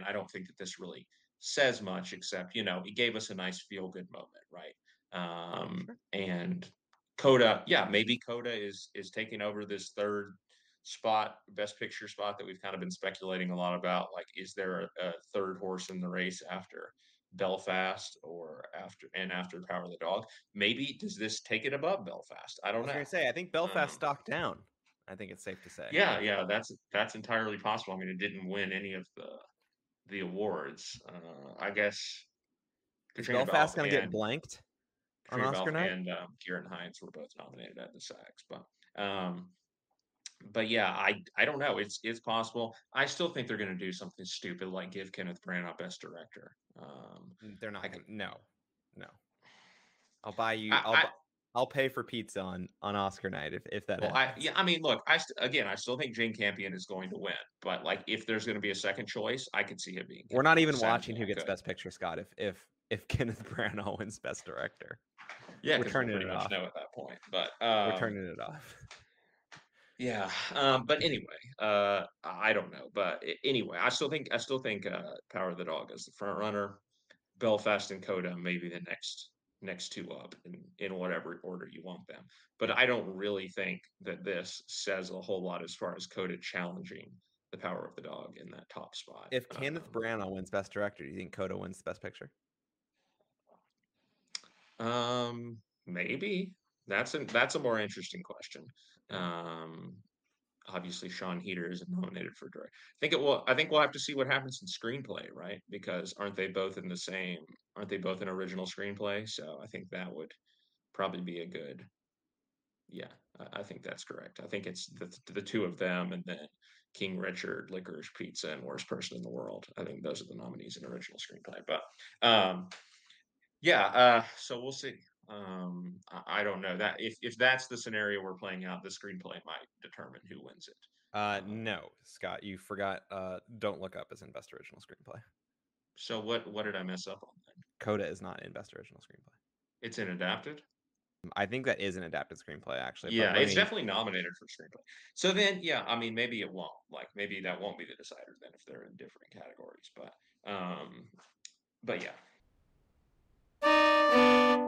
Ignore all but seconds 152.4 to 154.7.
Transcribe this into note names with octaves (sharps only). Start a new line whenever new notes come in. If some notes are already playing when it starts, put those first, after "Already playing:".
D#4 D5
B3 D4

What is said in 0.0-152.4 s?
I don't think that this really says much except you know it gave us a nice feel good moment, right? Um, sure. And Coda, yeah, maybe Coda is is taking over this third spot, best picture spot that we've kind of been speculating a lot about. Like, is there a, a third horse in the race after Belfast or after and after Power of the Dog. Maybe does this take it above Belfast? I don't I know. I say I think Belfast um, stocked down. I think it's safe to say. Yeah, yeah, that's that's entirely possible. I mean, it didn't win any of the the awards. Uh, I guess. Caitríona Belfast going to get blanked on Oscar night? And um, Ciarán Hinds were both nominated at the SAGs, but um, but yeah, I I don't know. It's it's possible. I still think they're going to do something stupid like give Kenneth Branagh Best Director. Um, they're not. Gonna, no, no. I'll buy you. I, will I'll pay for pizza on on Oscar night if if that. Well, I happens. yeah, I mean, look, I st- again, I still think Jane Campion is going to win, but like if there's going to be a second choice, I could see him being. We're not even watching who gets Good. Best Picture, Scott. If if if Kenneth Branagh wins Best Director, Yeah, we're turning pretty it off. know at that point. But um, we're turning it off. Yeah, um, but anyway, uh, I I don't know, but anyway, I still think I still think uh, Power of the Dog is the front runner. Belfast and Coda maybe the next next two up in in whatever order you want them. But I don't really think that this says a whole lot as far as Coda challenging the Power of the Dog in that top spot. If Kenneth Um, Branagh wins Best Director, do you think Coda wins the Best Picture? Um, maybe that's a that's a more interesting question. Um, obviously Sian Heder is nominated for direct. I think it will. I think we'll have to see what happens in screenplay, right? Because aren't they both in the same? Aren't they both an original screenplay? So I think that would probably be a good. Yeah, I, I think that's correct. I think it's the the two of them, and then King Richard, Licorice Pizza, and Worst Person in the World. I think those are the nominees in original screenplay. But um, yeah, uh, so we'll see. Um, I, I don't know that if if that's the scenario we're playing out, the screenplay might determine who wins it. Uh, no, Scott, you forgot. Uh, Don't Look Up as in Best Original Screenplay. So what what did I mess up on then? Coda is not in Best Original Screenplay. It's an adapted. I think that is an adapted screenplay, actually. Yeah, it's me- definitely nominated for screenplay. So then, yeah, I mean, maybe it won't. Like, maybe that won't be the decider then if they're in different categories. But, um, but yeah,